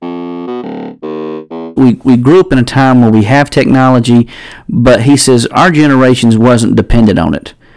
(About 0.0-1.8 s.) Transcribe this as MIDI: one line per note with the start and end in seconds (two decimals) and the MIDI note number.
0.02 0.45 41
0.48 0.61 47
0.63 0.88 26
1.02 1.38 39
1.51 1.68 40